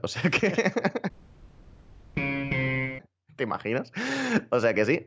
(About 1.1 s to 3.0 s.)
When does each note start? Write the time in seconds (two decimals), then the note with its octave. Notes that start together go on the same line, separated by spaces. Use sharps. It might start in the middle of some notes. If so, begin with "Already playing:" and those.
2.17 C#3
2.51 C3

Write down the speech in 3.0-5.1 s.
¿Te imaginas? O sea que sí.